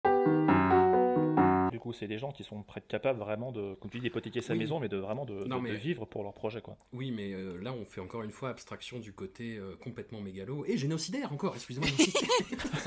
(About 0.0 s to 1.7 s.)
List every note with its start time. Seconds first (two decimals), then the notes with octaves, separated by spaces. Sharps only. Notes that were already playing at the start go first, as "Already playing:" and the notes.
0.05 B3 G4
0.26 D#3
0.48 F#2
0.71 F#3 F#4
0.93 B3
1.16 D#3
1.37 F#2 F#4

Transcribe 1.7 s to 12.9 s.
du coup. C'est des gens qui sont prêts, capables vraiment de, comme tu dis, d'hypothéquer sa Oui. maison, mais de vraiment de, Non, de- de mais- vivre pour leur projet, quoi. Oui, mais euh, là, on fait encore une fois abstraction du côté euh, complètement mégalo et génocidaire encore, excusez-moi.